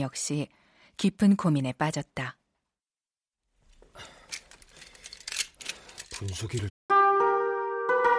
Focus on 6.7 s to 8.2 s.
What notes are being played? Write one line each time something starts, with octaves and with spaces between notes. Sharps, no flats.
G4
A#4
B4
A#4